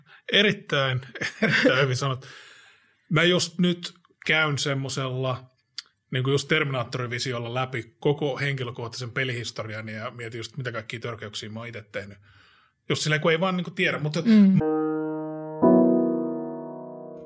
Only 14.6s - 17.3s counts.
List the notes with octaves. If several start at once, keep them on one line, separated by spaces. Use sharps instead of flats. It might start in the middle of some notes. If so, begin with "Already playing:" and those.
Already playing: D#3
F#3 B3 E4